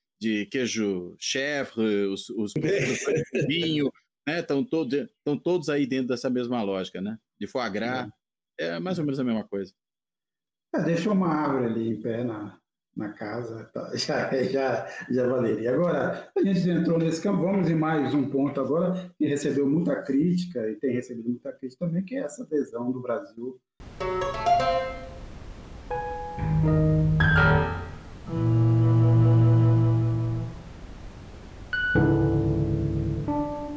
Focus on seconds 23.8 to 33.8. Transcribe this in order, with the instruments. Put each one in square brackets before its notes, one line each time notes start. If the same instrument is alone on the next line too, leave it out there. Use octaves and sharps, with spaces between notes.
[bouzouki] F#3
C#5
A3
F5
C4
[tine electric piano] B4 G#5
[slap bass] G#1 E2 G2
[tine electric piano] D#4 A#4 D#5
[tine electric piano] F2 [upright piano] G6 G#6
[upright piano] D#1 F6
[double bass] A#2 E3
[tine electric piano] F#6
C#2 G#2 D3 E3
D4